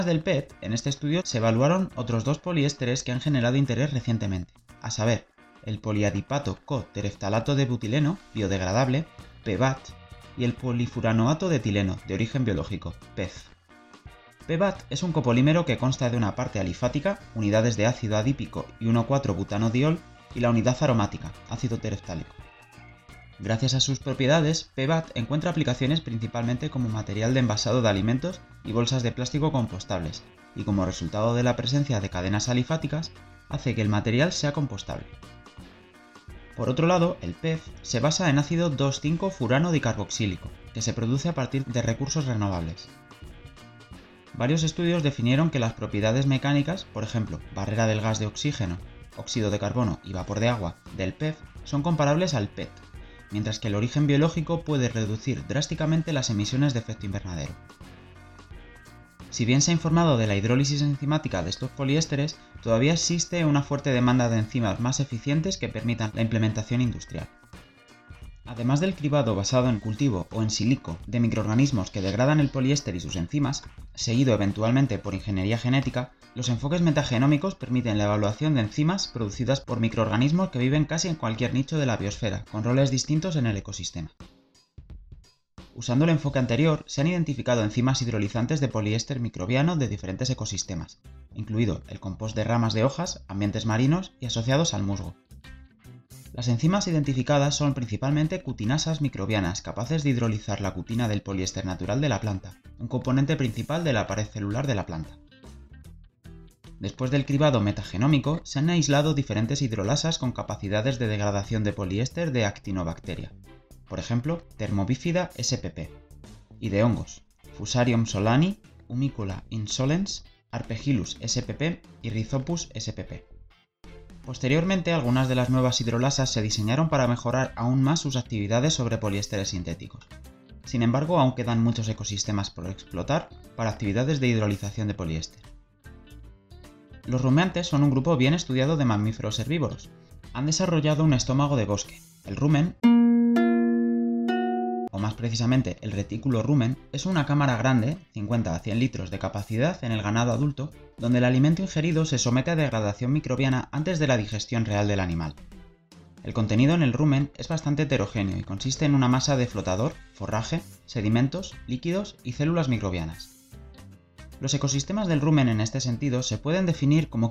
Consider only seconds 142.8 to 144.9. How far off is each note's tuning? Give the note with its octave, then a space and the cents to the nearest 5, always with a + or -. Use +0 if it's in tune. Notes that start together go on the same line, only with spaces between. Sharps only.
A#3 +20
F4 -20
F#4 -20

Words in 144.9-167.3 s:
o más precisamente el retículo rumen, es una cámara grande, 50 a 100 litros de capacidad en el ganado adulto, donde el alimento ingerido se somete a degradación microbiana antes de la digestión real del animal. El contenido en el rumen es bastante heterogéneo y consiste en una masa de flotador, forraje, sedimentos, líquidos y células microbianas. Los ecosistemas del rumen en este sentido se pueden definir como